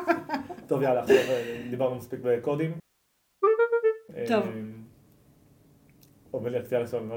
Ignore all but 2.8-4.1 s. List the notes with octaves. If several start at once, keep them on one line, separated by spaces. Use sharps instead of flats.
G4
A4
A#4
A#4
A4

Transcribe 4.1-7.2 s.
אה, טוב. אומר לי, רציתי עכשיו, לא.